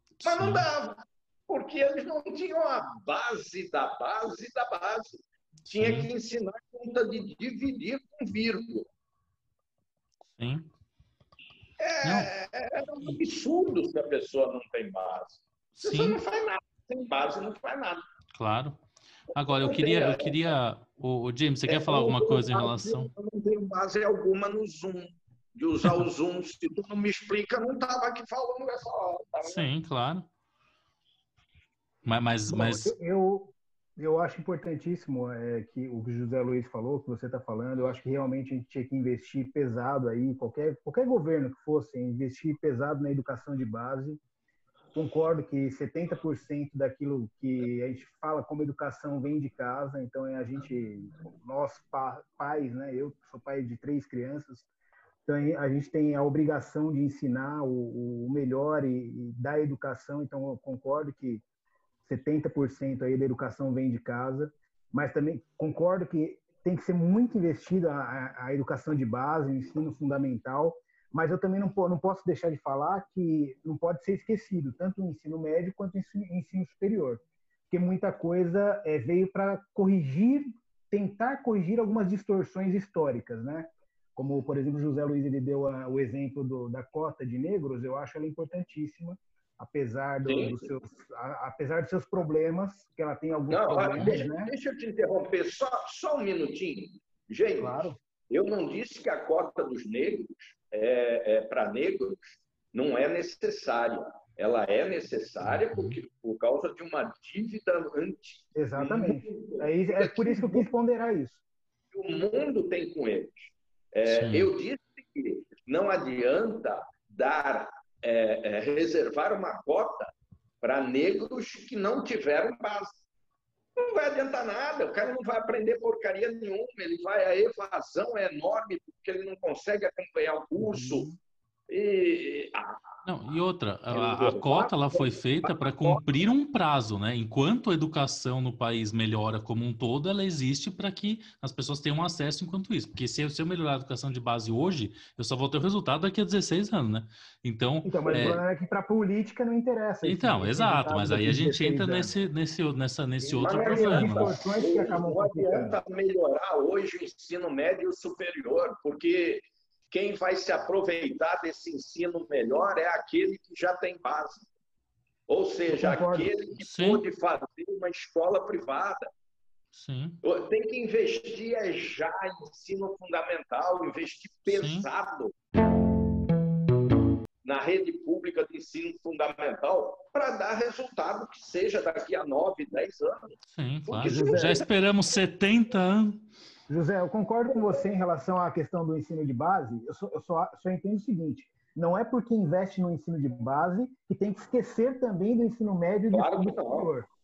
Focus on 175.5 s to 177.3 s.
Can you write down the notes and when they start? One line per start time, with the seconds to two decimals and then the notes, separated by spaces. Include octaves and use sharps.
175.54 F1 C2 F2 A3
176.29 E3
176.68 B2
176.90 E2 A2 C#4